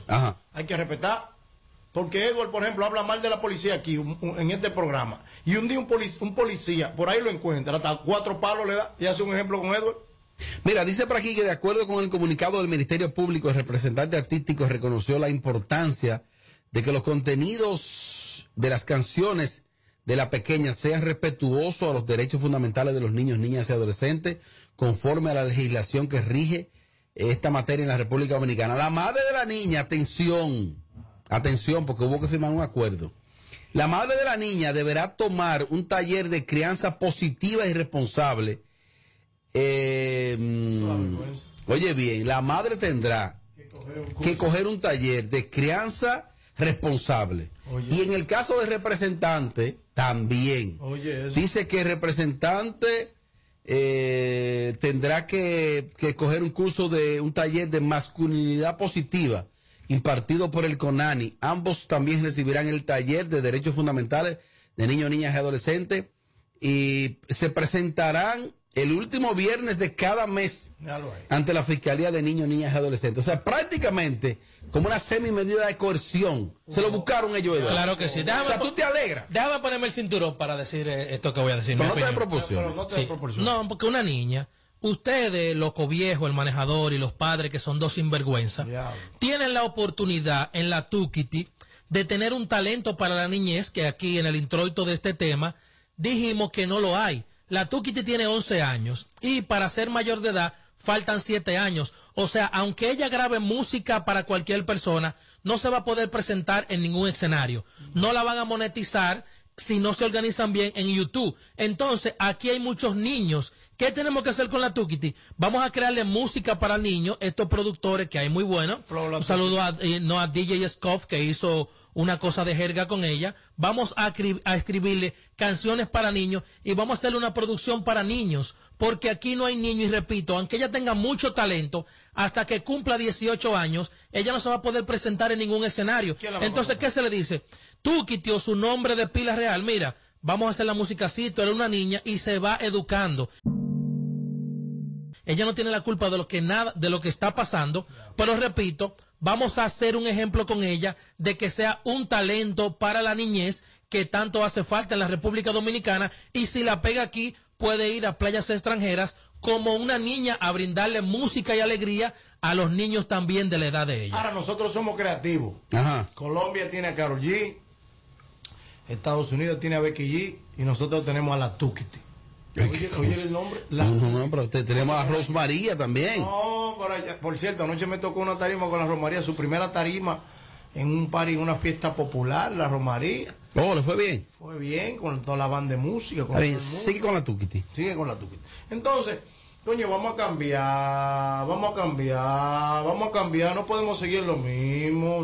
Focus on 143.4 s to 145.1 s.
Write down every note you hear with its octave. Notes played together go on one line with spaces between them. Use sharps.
D3 G3 G#3 A#3